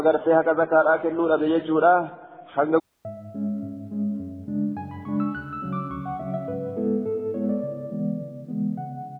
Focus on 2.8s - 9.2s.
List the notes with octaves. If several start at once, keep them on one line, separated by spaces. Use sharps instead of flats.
G#2 E5
G#3 C#4
G#2
G#3 C#4
F#2
C#3 G#3 D4
F#2 G#5
B5
C#3 G#3 D4 C#6
E6
D2 F#6
E6
C#3 F#3 C#4
D6
D2 C#6
F#5
C#3 F#3 C#4 E5
E5
G#2 B4
G#3 B3 E4 A4
G#2 A4
A4
G#3 B3 E4 C#5
D5
C#3
E3 G#3 B3
C#3
E3 G#3 B3
C#3 F#5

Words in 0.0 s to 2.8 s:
قرتي هكذا كان آكل نور بيجورا hanga